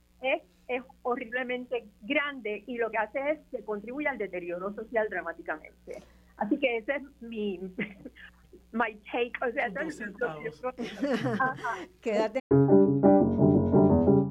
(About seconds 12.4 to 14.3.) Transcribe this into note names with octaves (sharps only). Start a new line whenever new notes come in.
C#3
G3 D4 G4
C#3
G3 D4 G4
F#1
F#2 D3 G3
F#1
F#2 D3 G3
E2
C#3 G3